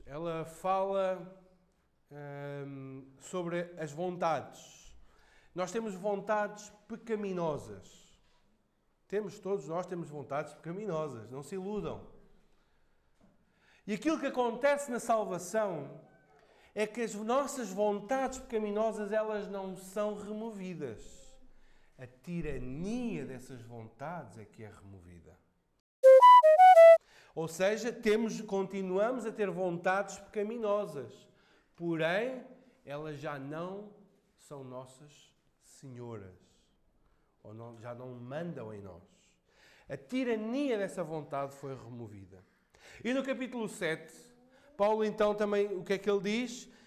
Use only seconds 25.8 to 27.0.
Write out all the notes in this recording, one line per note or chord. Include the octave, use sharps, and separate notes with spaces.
C5
B5
D#5
F#5
E5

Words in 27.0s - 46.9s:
Ou seja, temos, continuamos a ter vontades pecaminosas, porém, elas já não são nossas senhoras, ou não, já não mandam em nós. A tirania dessa vontade foi removida. E no capítulo 7, Paulo então também, o que é que ele diz?